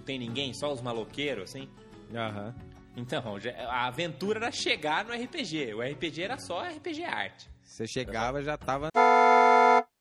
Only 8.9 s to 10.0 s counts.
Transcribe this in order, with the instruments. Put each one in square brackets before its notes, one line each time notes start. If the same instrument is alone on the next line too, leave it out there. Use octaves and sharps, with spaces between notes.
[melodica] B3 A4 F5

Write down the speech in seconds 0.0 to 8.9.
tem ninguém, só os maloqueiros, assim? Aham. Então, já- a aventura era chegar no RPG. O RPG era só RPG arte. Você chegava já tava